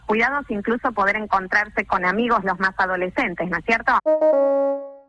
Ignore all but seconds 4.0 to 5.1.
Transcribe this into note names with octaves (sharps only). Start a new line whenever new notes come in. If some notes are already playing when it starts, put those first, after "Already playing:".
D#4
D#4
C#4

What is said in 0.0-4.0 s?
cuidados, incluso poder encontrarse con amigos los más adolescentes, ¿no es cierto?